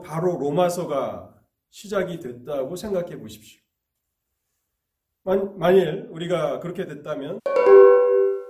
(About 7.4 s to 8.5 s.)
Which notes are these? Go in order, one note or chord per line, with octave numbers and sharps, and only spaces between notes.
C#5
B4
G4